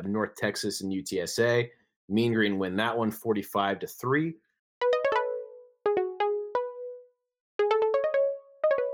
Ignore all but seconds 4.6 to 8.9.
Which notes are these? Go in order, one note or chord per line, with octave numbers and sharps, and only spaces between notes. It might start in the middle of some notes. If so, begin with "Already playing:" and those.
B4
D#5
C#5
A4
B4
G#4
F#4
G#4
B4
G#4
A4
A4
C#5
D#5
C#5
D#5
C#5
B4